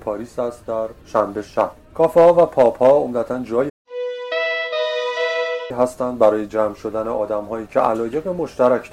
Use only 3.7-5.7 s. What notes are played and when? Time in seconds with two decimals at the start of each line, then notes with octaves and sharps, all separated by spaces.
3.90 B4
4.32 E5
4.72 B4 D#5
5.17 E5